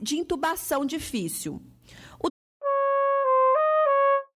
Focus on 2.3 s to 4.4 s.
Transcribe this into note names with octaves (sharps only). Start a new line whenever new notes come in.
C#5
C5
D#5
C#5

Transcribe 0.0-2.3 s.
de intubação difícil. O